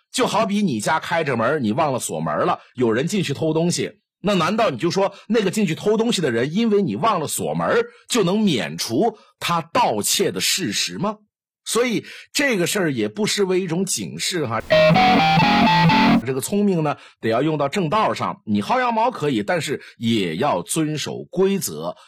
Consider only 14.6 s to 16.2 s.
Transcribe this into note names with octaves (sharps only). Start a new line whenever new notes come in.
E3 D#5
G3 A#3 C#4 F#5
E3 G5
A5
G3 A#3 C#4 G#5
E3 A5
G3 A#3 C#4 A5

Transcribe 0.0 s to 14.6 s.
就好比你家开着门，你忘了锁门了，有人进去偷东西，那难道你就说那个进去偷东西的人，因为你忘了锁门，就能免除他盗窃的事实吗？所以这个事儿也不失为一种警示哈。